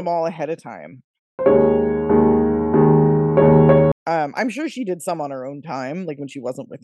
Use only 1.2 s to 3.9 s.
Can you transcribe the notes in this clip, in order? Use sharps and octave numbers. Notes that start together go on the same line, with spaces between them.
C5
D#2 D#3 G#3 C#5
D#2 D#3 G#3
D#2 D#3 G#3
D#2 D#3 G#3 C#5
C#5